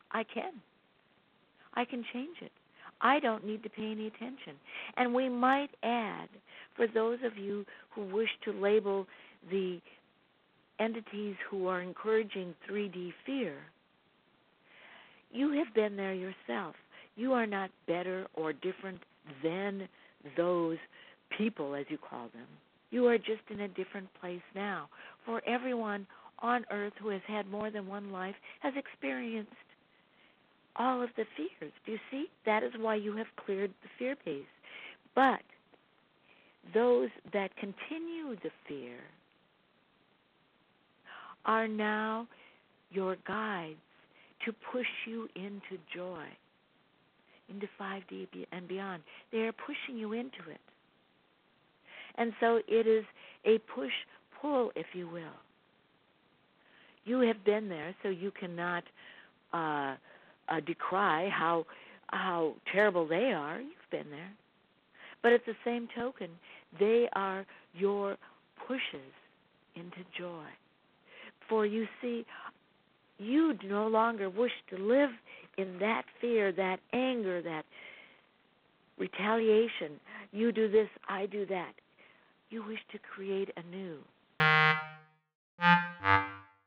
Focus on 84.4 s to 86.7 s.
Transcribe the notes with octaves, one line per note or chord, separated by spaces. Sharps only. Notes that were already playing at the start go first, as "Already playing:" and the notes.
Already playing: D#3
F3
G2